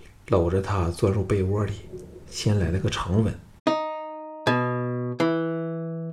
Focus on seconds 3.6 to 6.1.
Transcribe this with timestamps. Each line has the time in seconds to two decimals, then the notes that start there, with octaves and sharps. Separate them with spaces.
3.67 D#4
4.47 B2
5.20 E3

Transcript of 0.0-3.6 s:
搂着她钻入被窝里，先来了个长吻。